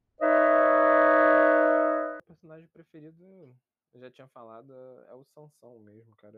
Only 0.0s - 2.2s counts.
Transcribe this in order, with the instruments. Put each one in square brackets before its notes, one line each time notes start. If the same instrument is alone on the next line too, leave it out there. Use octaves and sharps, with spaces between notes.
[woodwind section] D#4 B4 C#5 D#5 E5